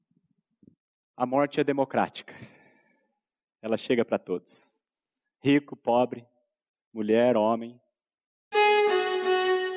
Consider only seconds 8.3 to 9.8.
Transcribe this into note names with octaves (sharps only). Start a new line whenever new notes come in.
G#4
F#4
F#4